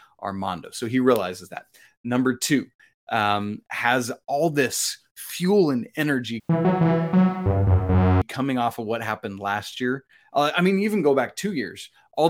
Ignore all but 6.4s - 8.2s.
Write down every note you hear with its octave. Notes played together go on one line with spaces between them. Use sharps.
E3
F#3
E3
F#3
G2
F#2
F#2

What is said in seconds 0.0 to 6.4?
Armando. So he realizes that. Number two, um, has all this fuel and energy